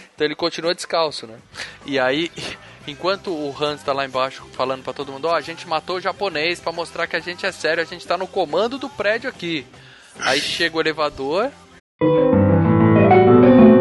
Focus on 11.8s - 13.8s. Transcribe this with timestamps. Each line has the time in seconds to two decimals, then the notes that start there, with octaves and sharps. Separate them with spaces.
12.01 D#3 B4
12.18 C4
12.32 G2
12.49 E3
12.65 A2
12.80 A2
12.96 G3 D#5
13.04 E5
13.11 F#4 F#5
13.27 B2 A4
13.43 B3 C4
13.58 A3 F#4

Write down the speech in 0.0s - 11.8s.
então ele continua descalço, né? E aí, enquanto o Hans tá lá embaixo falando pra todo mundo, ó, a gente matou o japonês pra mostrar que a gente é sério, a gente tá no comando do prédio aqui. Aí chega o elevador